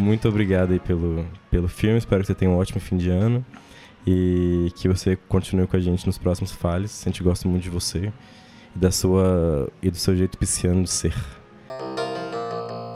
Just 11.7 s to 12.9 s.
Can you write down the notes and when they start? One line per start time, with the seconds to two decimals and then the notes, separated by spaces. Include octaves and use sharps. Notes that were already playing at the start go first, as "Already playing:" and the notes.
Already playing: C3
11.80 C2
11.97 C2 F4 A#4
12.15 F3
12.33 A#2
12.51 A#1
12.69 A#1